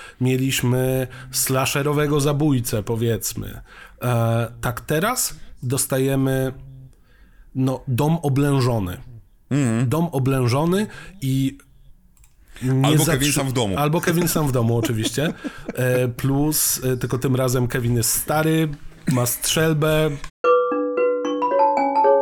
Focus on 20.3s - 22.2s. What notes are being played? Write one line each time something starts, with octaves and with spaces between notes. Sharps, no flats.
B4 D6
D4
F#4 B4
D4 C#6
B5
F#4 C#5
A5
C#4 G#5
A5
G#4 C#5